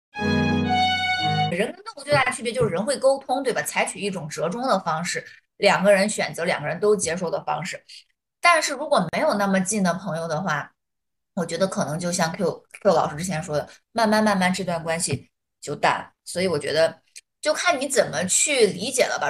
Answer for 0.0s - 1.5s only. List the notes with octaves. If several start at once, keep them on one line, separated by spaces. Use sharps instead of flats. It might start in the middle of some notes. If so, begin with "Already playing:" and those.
F#2 D#3 G#3 B3 G#5
F#5
G#2 D#3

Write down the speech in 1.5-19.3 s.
人跟动物最大的区别就是人会沟通，对吧？采取一种折中的方式，两个人选择两个人都接受的方式。但是如果没有那么近的朋友的话，我觉得可能就像 Q Q 老师之前说的，慢慢慢慢这段关系 就淡。所以我觉得。就看你怎么去理解了吧。